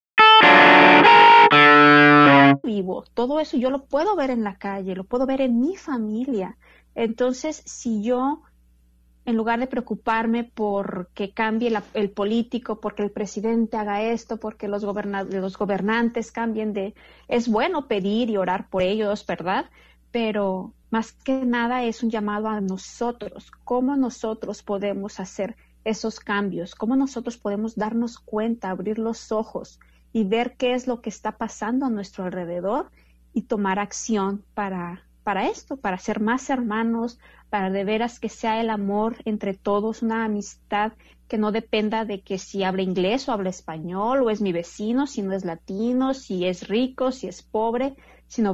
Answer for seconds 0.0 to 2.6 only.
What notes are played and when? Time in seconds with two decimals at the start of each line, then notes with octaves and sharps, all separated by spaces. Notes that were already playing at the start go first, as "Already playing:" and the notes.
0.19 A4
0.43 D3 F#3 D4 F4
1.04 G#4 A#4 G#5 A#5
1.52 D3
2.26 C#3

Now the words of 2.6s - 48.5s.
vivo, todo eso yo lo puedo ver en la calle, lo puedo ver en mi familia. Entonces, si yo, en lugar de preocuparme por que cambie el político, porque el presidente haga esto, porque los, los gobernantes cambien de... Es bueno pedir y orar por ellos, ¿verdad? Pero más que nada es un llamado a nosotros, cómo nosotros podemos hacer esos cambios, cómo nosotros podemos darnos cuenta, abrir los ojos y ver qué es lo que está pasando a nuestro alrededor y tomar acción para, para esto, para ser más hermanos, para de veras que sea el amor entre todos, una amistad que no dependa de que si habla inglés o habla español o es mi vecino, si no es latino, si es rico, si es pobre, sino